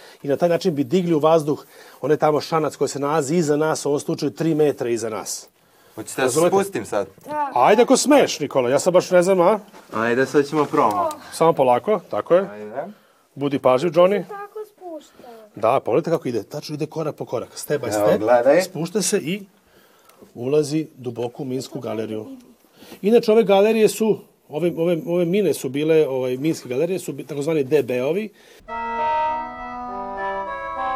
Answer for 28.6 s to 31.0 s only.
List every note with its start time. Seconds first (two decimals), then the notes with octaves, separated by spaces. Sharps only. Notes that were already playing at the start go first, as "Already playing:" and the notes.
28.68 A#3 E5
28.98 D#4
29.28 B3
29.57 B3
29.87 G3
30.17 E4 D5
30.46 E4 C#5
30.76 C4 C#5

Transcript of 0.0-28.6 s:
i na taj način bi digli u vazduh onaj tamo šanac koji se nalazi iza nas, u ovom slučaju 3 metra iza nas. Hoćete da se spustim sad? Ajde ako smeš, Nikola, ja sad baš ne znam, a? Ajde, sad ćemo probamo. Samo polako, tako je. Ajde. Budi pažljiv, Johnny. Tako spušta. Da, pogledajte kako ide. Tačno ide korak po korak. Step by Evo, step. gledaj. Spušta se i ulazi duboko u Minsku galeriju. Inače, ove galerije su, ove, ove, ove mine su bile, ovaj, Minske galerije su takozvani DB-ovi,